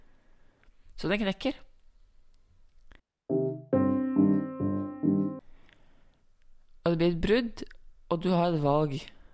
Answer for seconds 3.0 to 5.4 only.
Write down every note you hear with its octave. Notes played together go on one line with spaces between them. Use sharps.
C3 D#3
G1 C4
G2 D#3
G1
G2 D#3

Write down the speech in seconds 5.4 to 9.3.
Og det blir et brudd, og du har et valg.